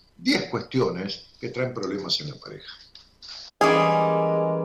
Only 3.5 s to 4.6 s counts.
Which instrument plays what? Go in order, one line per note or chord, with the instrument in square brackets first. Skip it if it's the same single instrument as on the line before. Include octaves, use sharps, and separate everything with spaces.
[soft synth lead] E3 [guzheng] G3 A#3 C#4 [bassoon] G#3 [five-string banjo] G#4